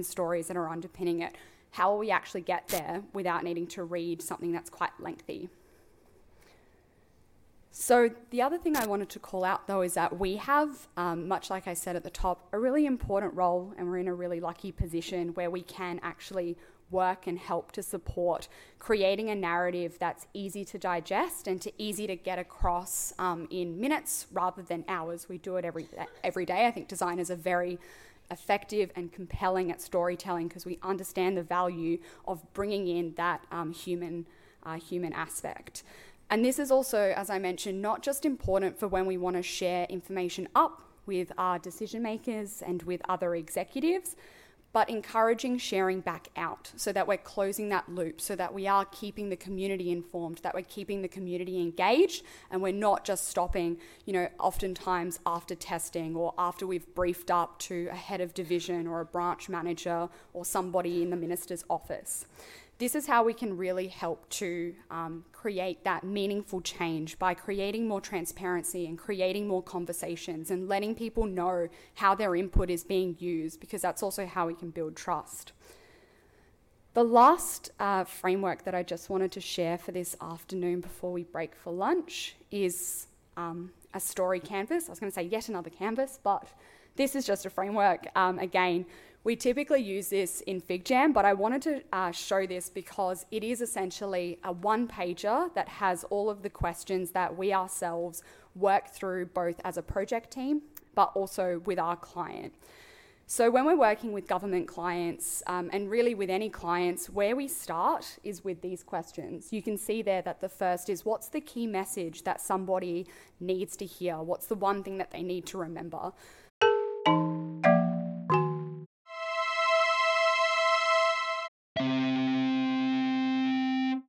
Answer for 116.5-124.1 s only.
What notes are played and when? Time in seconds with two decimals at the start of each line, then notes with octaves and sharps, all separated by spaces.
116.61 G#4 A#4 A5
117.06 E3 D#4 D#5 A5
117.64 F3 A#3 D5 E5 F#5
118.30 D#3 F#4 G#5
119.05 E5 C6 E6
121.77 C4 E5